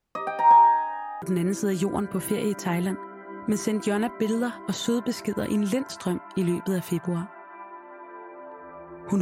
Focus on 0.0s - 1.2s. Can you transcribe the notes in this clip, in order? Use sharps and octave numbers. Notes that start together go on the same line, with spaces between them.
D#5
G5
A#5
G#5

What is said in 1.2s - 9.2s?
den anden side af jorden på ferie i Thailand, men sendte Jonna billeder og søde beskeder i en lindstrøm i løbet af februar. Hun